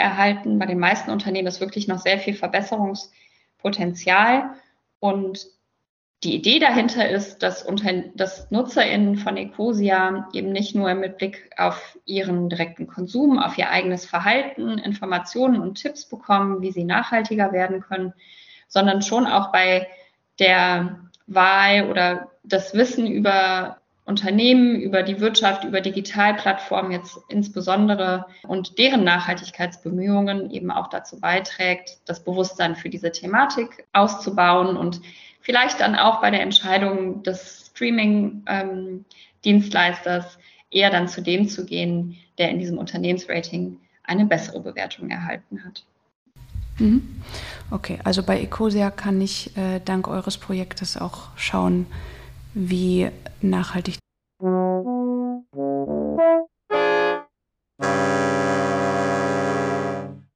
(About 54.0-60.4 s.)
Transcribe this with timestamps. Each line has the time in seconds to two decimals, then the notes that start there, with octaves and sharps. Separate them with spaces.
54.43 F#3
54.84 B3
55.54 C#3
55.86 D2
56.16 E4
56.70 F3 D4 G#4
57.80 G2 C#3